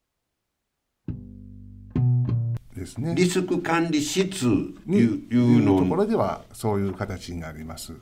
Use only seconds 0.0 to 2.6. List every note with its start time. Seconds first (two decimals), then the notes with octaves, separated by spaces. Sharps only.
1.08 G1
1.96 B2 B3
2.27 A#2 D3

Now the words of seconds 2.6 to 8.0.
ですね。リスク管理室いういうのところではそういう形になります。